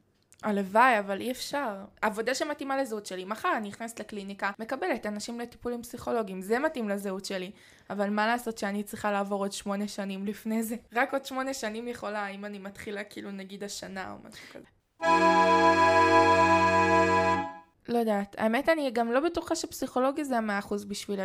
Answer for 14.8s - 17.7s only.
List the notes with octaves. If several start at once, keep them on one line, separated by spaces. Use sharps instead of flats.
F#2 E4 G#5